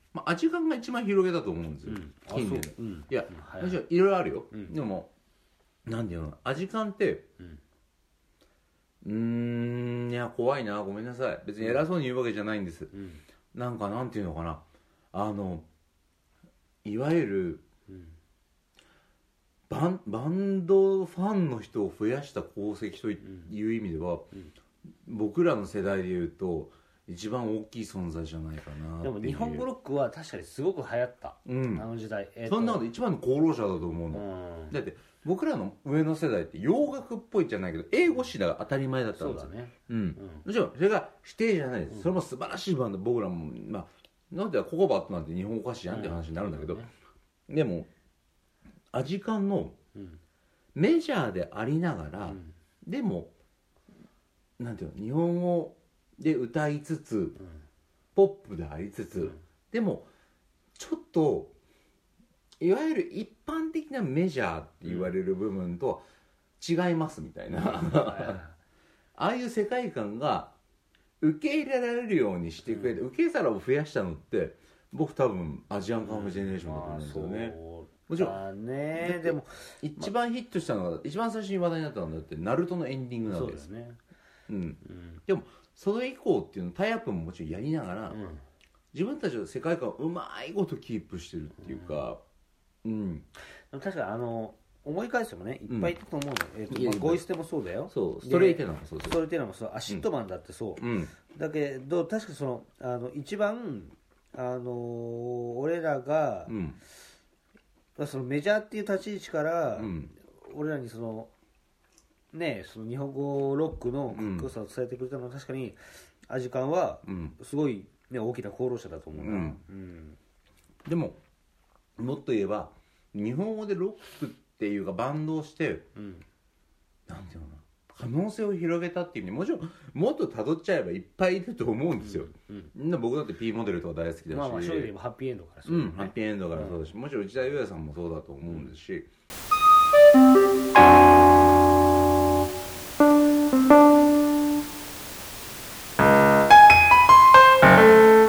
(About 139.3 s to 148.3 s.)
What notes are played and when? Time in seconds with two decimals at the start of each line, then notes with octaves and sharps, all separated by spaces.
139.51 D#6
139.93 D5
140.14 C4
140.35 G4
140.75 F2 D4 F#4 D5 G#5 C6
143.00 D4
143.53 C4
143.70 D4
145.99 C#2
146.51 G#5
146.70 D#7
146.91 B5
147.09 C6
147.34 C5
147.62 F#1
147.77 A3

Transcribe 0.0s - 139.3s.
まあ、アジカンが一番広げたと思うんですよ、近年。で、いや、うん。はい。いろいろあるよ、うん。でもなんていうのアジカンってうん。いや怖いな。ごめんなさい。別に偉そうに言うわけじゃないんです、うん。なんかなんていうのかな。あのいわゆるうんバンバンドファンの人を増やした功績という意味では、僕らの世代でいうと一番大きい存在じゃないかなでも日本語ロックは確かにすごく流行った、うん。あの時代、えーと。そんなこと一番の功労者だと思ううの、ん。だって僕らの上の世代って洋楽っぽいじゃないけど英語詞が当たり前だったんでね。うん、もちろんそれが否定じゃない。です、それも素晴らしいバンド。僕らもまあなんでココバットなんて日本語歌詞やんって話になるんだけど、うん。でもアジカンのうん。メジャーでありながら、うん。でもなんていうの日本語で歌いつつうん。ポップでありつつ、うん。でもちょっといわゆる一般的なメジャーって言われる部分とは違いますみたいな、ああいう世界観が受け入れられるようにしてくれて、受け皿を増やしたのって僕多分アジアンカンフージェネレーションだと思うんですよね、もちろんあね。でも一番ヒットしたのが一番最初に話題になったのはだってナルトのエンディングなわけですそうですね。うん。うん。でもそれ以降っていうのタイアップももちろんやりながら、うん。自分たちの世界観をうまいことキープしてるっていうかうん、でも確かにあの思い返してもねいっぱいいたと思うの、えーとまあ、ゴイステもそうだよ。そうでストレイテナーもそうストレイテナーもそう ACIDMAN だってそう、うん。だけど確かそのあの一番あのー俺らが、うん。そのメジャーっていう立ち位置から、うん。俺らにそのねその日本語ロックのかっこよさを伝えてくれたのは確かにアジカンはうん。すごい、ね、大きな功労者だと思うな、うん。うん。でももっと言えば日本語でロックっていうかバンドをしてうん。なんていうのかな。可能性を広げたっていう意味でもちろんもっと辿っちゃえばいっぱいいると思うんですよ、うんみんな僕だって P モデルとか大好きだし、まあまあ正直ハッピーエンドからそうねんハッピーエンドからそうだし、もちろん内田裕也さんもそうだと思うんですし、